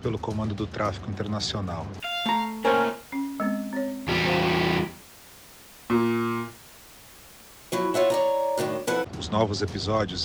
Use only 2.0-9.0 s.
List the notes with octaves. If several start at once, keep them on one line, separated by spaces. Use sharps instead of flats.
F5
A3 A#5
A#2 A3 C#4 A#4 C5 G5
C#4
G#3 B3 C4
C4 C#5
E2 G3
C5 F5 F#5
A#2
F3 F#3 E4
F4 C#5 E5 F#5
C#5 D5 A#5
F#2 A2 D#3 D4
F2 F3 E4 A4 B4 F#5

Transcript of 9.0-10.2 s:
Os novos episódios